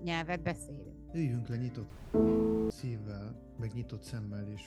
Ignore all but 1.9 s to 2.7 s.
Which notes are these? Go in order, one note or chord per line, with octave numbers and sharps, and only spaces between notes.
E2 E3 A3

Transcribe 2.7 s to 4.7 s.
szívvel, meg nyitott szemmel és